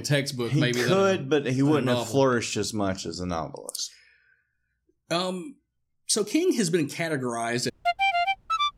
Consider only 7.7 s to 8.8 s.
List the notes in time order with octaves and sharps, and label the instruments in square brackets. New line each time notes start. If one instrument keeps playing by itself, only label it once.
[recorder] F5
G5
F5
G5
E6
D6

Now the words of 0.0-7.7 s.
a textbook, He maybe. could, a, but he wouldn't have flourished as much as a novelist. Um, so King has been categorized